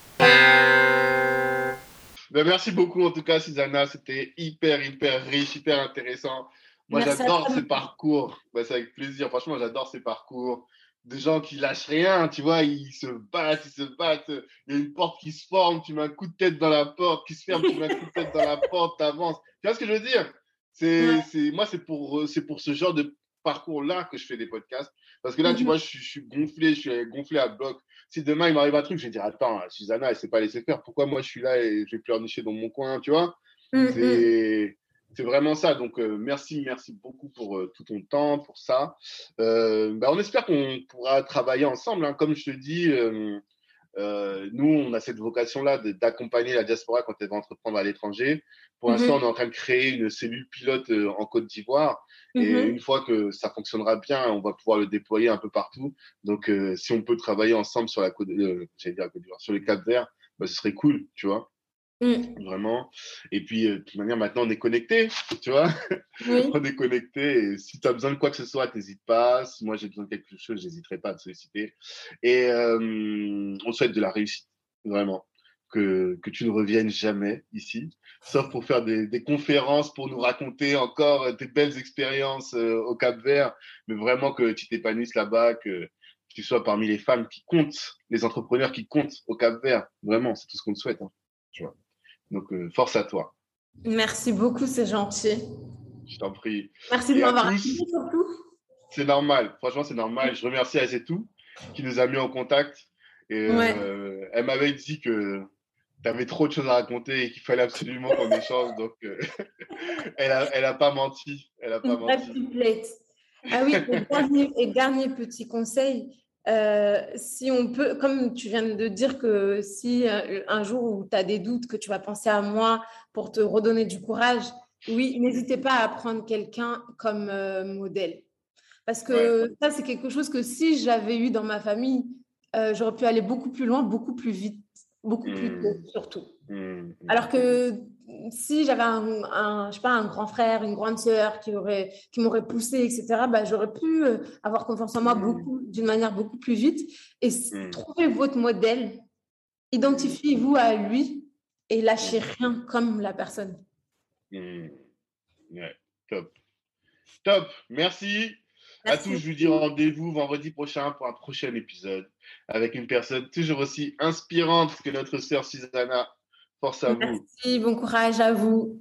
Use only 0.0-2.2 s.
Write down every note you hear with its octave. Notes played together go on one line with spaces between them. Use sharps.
C3 B3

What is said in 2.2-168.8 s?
Ben, merci beaucoup, en tout cas, Susanna. C'était hyper, hyper riche, hyper intéressant. Moi, j'adore ces parcours. Ben, c'est avec plaisir. Franchement, j'adore ces parcours des gens qui lâchent rien, tu vois, ils se battent, ils se battent. Il y a une porte qui se forme, tu mets un coup de tête dans la porte, qui se ferme, tu mets un coup de tête dans la porte, t'avances. Tu vois ce que je veux dire? C'est, c'est, moi, c'est pour, c'est pour ce genre de parcours-là que je fais des podcasts. Parce que là, tu mhm. vois, je, je, suis gonflé, je suis gonflé à bloc. Si demain il m'arrive un truc, je vais dire attends, Susanna, elle s'est pas laissée faire. Pourquoi moi je suis là et je vais pleurnicher dans mon coin, tu vois? Mhm. C'est c'est vraiment ça. Donc, euh, merci, merci beaucoup pour euh, tout ton temps, pour ça. Euh, bah, on espère qu'on pourra travailler ensemble. Hein. Comme je te dis, nous, on a cette vocation-là d'accompagner la diaspora quand elle va entreprendre à l'étranger. Pour l'instant, mm-hmm. on est en train de créer une cellule pilote en Côte d'Ivoire. Et mm-hmm. une fois que ça fonctionnera bien, on va pouvoir le déployer un peu partout. Donc, si on peut travailler ensemble sur la Côte, j'allais dire la Côte d'Ivoire, sur les Cap Verts, bah, ce serait cool, tu vois. Mm. Vraiment. Et puis, euh, de toute manière, maintenant, on est connecté, tu vois. on est connecté. Et si tu as besoin de quoi que ce soit, n'hésite pas. Si moi, j'ai besoin de quelque chose, j'hésiterai pas à te solliciter. Et euh, on souhaite de la réussite, vraiment. Que, que tu ne reviennes jamais ici, sauf pour faire des, des conférences, pour nous raconter encore tes belles expériences euh, au Cap Vert, mais vraiment que tu t'épanouisses là-bas, que tu sois parmi les femmes qui comptent, les entrepreneurs qui comptent au Cap Vert. Vraiment, c'est tout ce qu'on te souhaite. Hein, tu vois. Donc, euh, force à toi. Merci beaucoup, c'est gentil. Je t'en prie. Merci de m'avoir surtout. C'est normal, franchement, c'est normal. Je remercie Azetou qui nous a mis en contact. Et euh, elle m'avait dit que tu avais trop de choses à raconter et qu'il fallait absolument qu'on échange. Donc, euh, elle, n'a elle a pas menti. Elle a pas menti. Ah oui, et dernier, et dernier petit conseil, Euh, si on peut, comme tu viens de dire que si euh, un, jour où tu as des doutes, que tu vas penser à moi pour te redonner du courage, oui, n'hésitez pas à prendre quelqu'un comme euh, modèle. Parce que ça, c'est quelque chose que si j'avais eu dans ma famille, j'aurais pu aller beaucoup plus loin, beaucoup plus vite, beaucoup plus hmm. tôt surtout. Hmm. Alors que si j'avais un, je sais pas, un grand frère, une grande sœur qui aurait, qui m'aurait poussé, etc., bah, j'aurais pu euh, avoir confiance en moi mm. beaucoup, d'une manière beaucoup plus vite. Et mm. trouvez votre modèle, identifiez-vous à lui et lâchez mm. rien comme la personne. top. Top. Merci. À tous, je vous dis rendez-vous vendredi prochain pour un prochain épisode avec une personne toujours aussi inspirante que notre sœur Susanna. Force à vous. Merci, bon courage à vous.